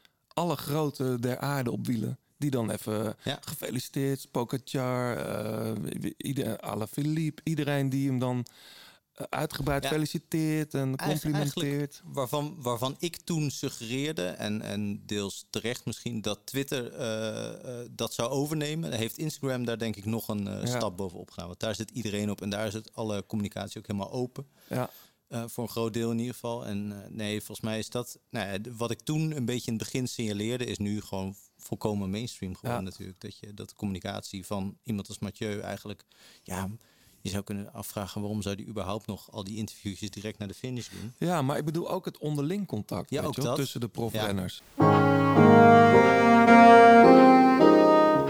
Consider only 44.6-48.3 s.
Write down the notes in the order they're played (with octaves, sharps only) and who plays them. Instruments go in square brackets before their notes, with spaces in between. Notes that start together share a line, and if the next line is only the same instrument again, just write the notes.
[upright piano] G#2 D#3 G#3 [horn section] C#4
[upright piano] G#2 D#3 G#3 [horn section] A#3
[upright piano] G3 C4 G4 A#4
[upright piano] G3 C4 G4 A#4 [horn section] A#3
[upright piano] F3 G#3 C#4 G4 A#4 [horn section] C4
[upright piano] F3 G#3 C#4 G4 A#4 [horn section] D#4
[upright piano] C#3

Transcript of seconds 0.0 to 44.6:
alle grote der aarde op wielen. Die dan even ja. gefeliciteerd, Pogacar, uh, ieder, Alaphilippe, iedereen die hem dan uitgebreid ja. feliciteert en complimenteert. Waarvan, waarvan ik toen suggereerde, en, en deels terecht misschien, dat Twitter uh, uh, dat zou overnemen. Heeft Instagram daar denk ik nog een uh, ja. stap bovenop gedaan. Want daar zit iedereen op en daar is het alle communicatie ook helemaal open. Ja. Voor een groot deel in ieder geval. En nee, volgens mij is dat. Nou ja, wat ik toen een beetje in het begin signaleerde, is nu gewoon volkomen mainstream geworden, ja. natuurlijk. Dat, je, dat de communicatie van iemand als Mathieu eigenlijk. Ja, je zou kunnen afvragen waarom zou die überhaupt nog al die interviewjes direct naar de finish doen. Ja, maar ik bedoel ook het onderling contact ja, ook dat. tussen de profrenners.